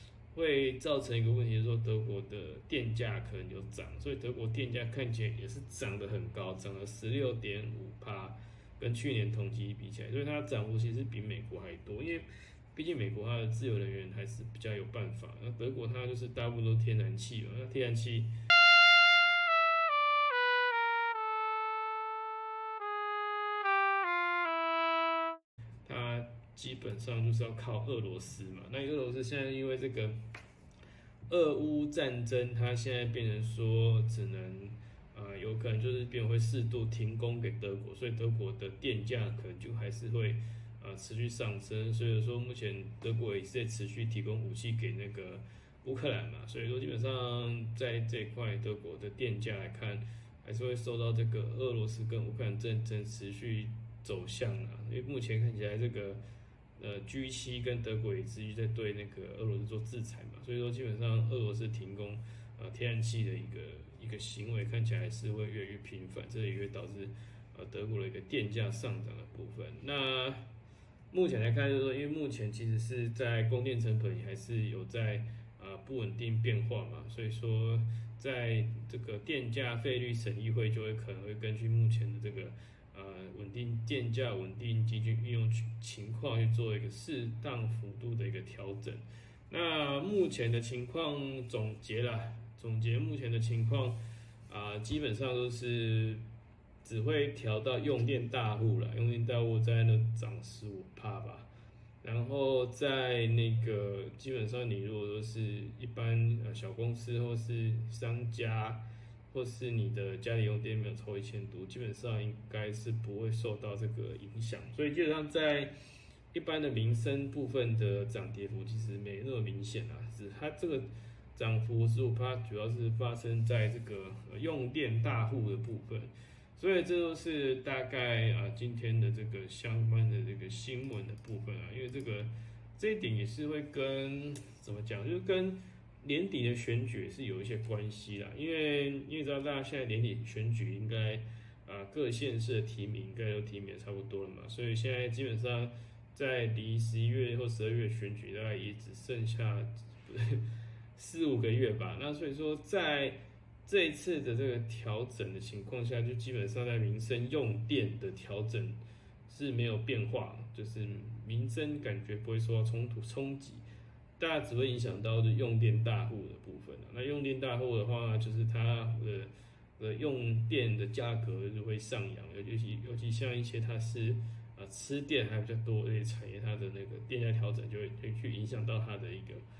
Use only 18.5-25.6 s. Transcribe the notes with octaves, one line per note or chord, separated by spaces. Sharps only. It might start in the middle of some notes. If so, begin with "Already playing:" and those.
Already playing: F5
E5
D5
B4
A#4
A4
G#4
G4
F4
E4